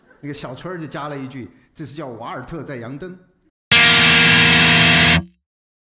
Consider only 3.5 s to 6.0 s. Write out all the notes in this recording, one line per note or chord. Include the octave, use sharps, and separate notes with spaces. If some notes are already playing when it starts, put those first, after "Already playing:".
E2 A#3